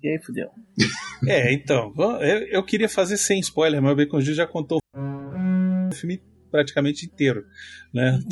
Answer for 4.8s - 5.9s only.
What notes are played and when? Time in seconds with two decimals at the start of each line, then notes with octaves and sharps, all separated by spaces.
4.97 C#3
5.32 F#3